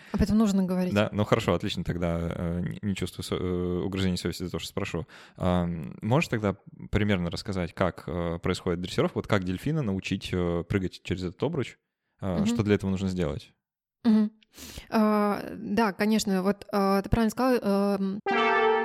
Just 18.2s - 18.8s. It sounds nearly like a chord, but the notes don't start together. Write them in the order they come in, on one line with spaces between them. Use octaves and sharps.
G4 A#3 A4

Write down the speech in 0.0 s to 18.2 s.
Об этом нужно говорить. Да, ну хорошо, отлично, тогда э, не чувствую э, угрызений совести за то, что спрошу. Можешь тогда примерно рассказать, как э, происходит дрессировка, вот как дельфина научить прыгать через этот обруч? Угу. Что для этого нужно сделать? Угу. А, да, конечно, вот а, ты правильно сказал, а,